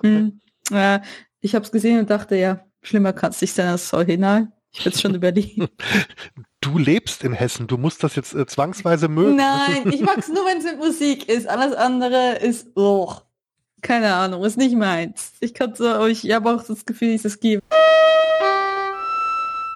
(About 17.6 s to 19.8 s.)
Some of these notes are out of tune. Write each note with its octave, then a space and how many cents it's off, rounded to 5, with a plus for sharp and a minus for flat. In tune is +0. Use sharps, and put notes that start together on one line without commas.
D#5 +40
G4 -5
E6 +10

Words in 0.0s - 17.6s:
Mhm. Äh, ich habe es gesehen und dachte, ja, Schlimmer kann es nicht sein als Original. Ich würde es schon überlegen. Du lebst in Hessen, du musst das jetzt äh, zwangsweise mögen. Nein, ich mag es nur, wenn es mit Musik ist. Alles andere ist, oh, keine Ahnung, ist nicht meins. Ich kann so, ich habe auch das Gefühl, dieses G